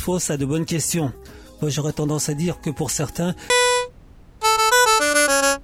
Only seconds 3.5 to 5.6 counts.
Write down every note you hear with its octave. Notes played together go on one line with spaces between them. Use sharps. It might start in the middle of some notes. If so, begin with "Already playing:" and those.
Already playing: B4
A4
A4
B4
A4
D4
D4
C#4
C#4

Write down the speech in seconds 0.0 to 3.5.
fausses à de bonnes questions. Moi, j'aurais tendance à dire que pour certains,